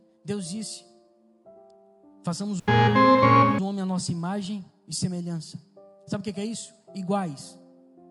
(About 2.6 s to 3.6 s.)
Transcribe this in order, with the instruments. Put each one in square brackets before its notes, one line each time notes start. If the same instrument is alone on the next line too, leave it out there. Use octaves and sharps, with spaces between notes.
[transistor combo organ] A#2 G#3 G#4
C4 C5
C5
A#2 G#3 C#4 C#5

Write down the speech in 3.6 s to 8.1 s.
o homem a nossa imagem e semelhança. Sabe o que é isso? Iguais.